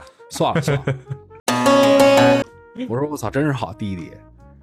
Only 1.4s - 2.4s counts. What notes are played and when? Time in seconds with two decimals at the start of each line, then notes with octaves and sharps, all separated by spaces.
1.48 B2
1.66 C#4
1.83 G#3
2.00 C#4
2.17 B2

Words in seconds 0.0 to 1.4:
算了算了。